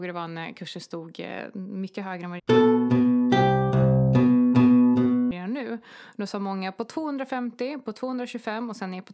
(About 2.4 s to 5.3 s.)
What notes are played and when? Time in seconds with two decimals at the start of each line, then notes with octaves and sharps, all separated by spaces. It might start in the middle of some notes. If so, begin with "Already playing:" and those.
2.49 B2 A4
2.91 B2
3.32 C2 G4
3.73 C2
4.15 B2
4.56 B2
4.97 B2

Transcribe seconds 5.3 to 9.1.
det gör nu. Då sa många på 250, på 225 och sen ner på